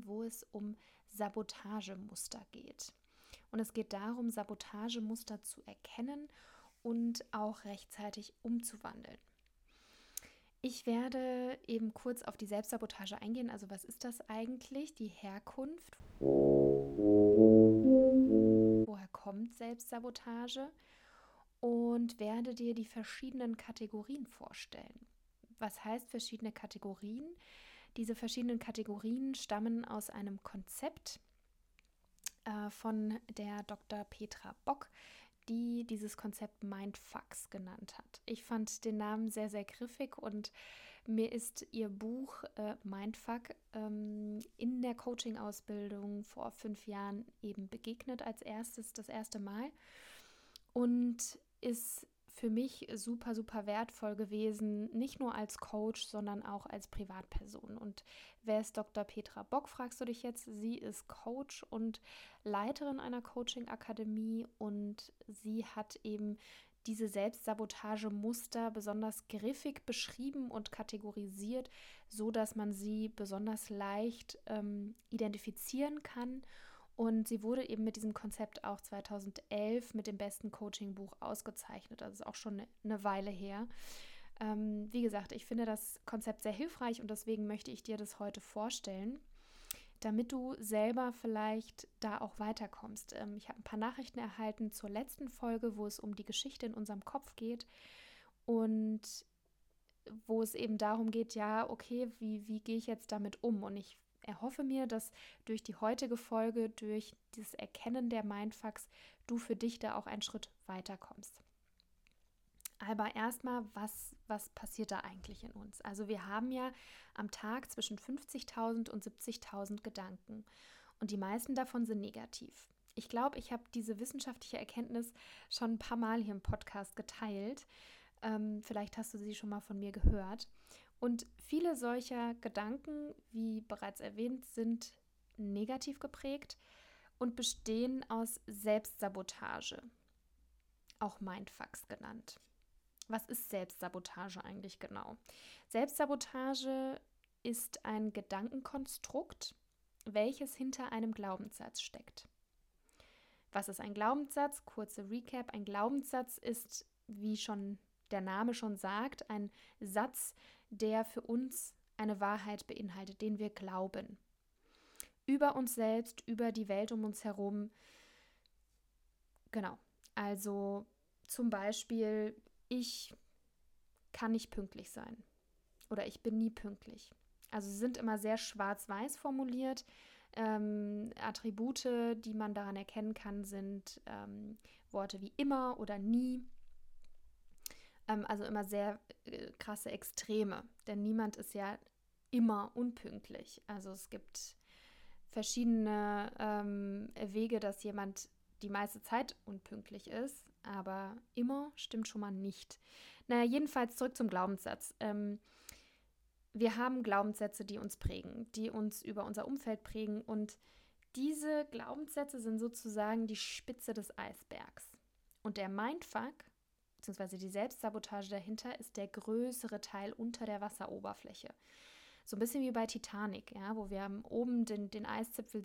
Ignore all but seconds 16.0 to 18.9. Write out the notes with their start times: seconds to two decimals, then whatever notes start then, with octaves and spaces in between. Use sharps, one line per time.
16.22 C#2
16.98 G#2
17.35 A2
17.85 C4
18.27 A2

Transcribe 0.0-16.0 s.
wo es um Sabotagemuster geht. Und es geht darum, Sabotagemuster zu erkennen und auch rechtzeitig umzuwandeln. Ich werde eben kurz auf die Selbstsabotage eingehen. Also was ist das eigentlich? Die Herkunft,